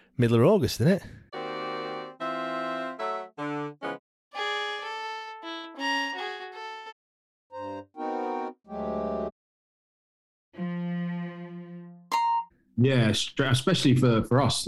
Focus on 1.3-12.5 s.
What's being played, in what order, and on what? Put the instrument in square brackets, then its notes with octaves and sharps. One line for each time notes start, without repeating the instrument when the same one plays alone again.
[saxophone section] D#3 A#3 C4 F#4 G4 D5
E3 C4 F4 E5
F#3 A3 E5
D3
C#3 E3 F3 G#3 B3 C#4
[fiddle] G#4 D5
A4
E4
C#4 A#5
F#4 G#4
A4
[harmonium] G2 C5 A#5
B3 C4 D#4 F#4 A#4 G5
D2 F#3 G#3 A3 G4
[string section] F3
[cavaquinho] A#5 C6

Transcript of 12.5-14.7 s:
Yeah, especially for for us.